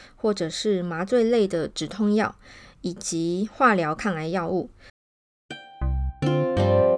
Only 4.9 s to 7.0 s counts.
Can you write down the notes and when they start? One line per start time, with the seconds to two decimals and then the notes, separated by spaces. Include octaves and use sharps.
5.51 G5
5.82 C2
6.22 D3 C4 F4
6.57 G2 F3 G3 C4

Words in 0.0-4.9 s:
或者是麻醉类的止痛药。以及化疗抗癌药物